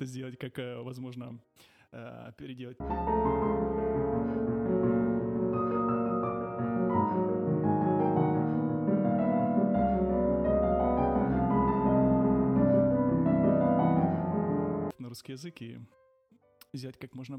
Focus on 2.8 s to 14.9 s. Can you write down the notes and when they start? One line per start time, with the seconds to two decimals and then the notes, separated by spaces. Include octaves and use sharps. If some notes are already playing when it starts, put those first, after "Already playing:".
Already playing: C#2
2.89 F3 A5
3.07 A3 A#5
3.24 C#3 C6
3.42 C#2 C6
3.60 F3
3.78 A3
3.95 C#3
4.12 A#2
4.30 A3
4.47 A#2
4.65 F#3
4.83 A#2
5.00 A3
5.18 A#2
5.36 F#3
5.53 A#2 D#6
5.71 A#3 D#6
5.88 A#2 E6
6.05 F#3 D#6
6.23 A#2 D6
6.41 A#3
6.59 A#2
6.76 F#3
6.90 B5
6.93 G#2 A#5
7.11 F#3
7.29 A#3
7.47 D#3
7.63 G#2 G#5
7.81 F#3 G#5
7.99 A#3 G5
8.16 D#3 F#5
8.35 A#2
8.52 B3
8.69 A#2
8.87 G3
9.04 A#2 F5
9.19 B3 E5
9.32 F5
9.39 A#2
9.57 G3
9.74 C#2 F5
9.92 F#3
10.09 B3 D5
10.28 C#3
10.44 C#2 D#5
10.62 F#3 F5
10.79 B3 F#5
10.97 C#3 G5
11.15 C2 F#5
11.32 F3 F5
11.50 G#3 B5
11.68 C3 A5
11.85 C2 D#5
12.03 F3
12.20 G#3
12.38 C3
12.56 G2 D5
12.73 G3
12.91 B3
13.09 E3
13.26 G2 E5
13.43 G3 D#5
13.61 B3 F5
13.79 E3 F#5
13.96 F#2 G5
14.13 F3
14.32 G#3
14.48 D3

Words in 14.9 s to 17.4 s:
это на русский язык и сделать как можно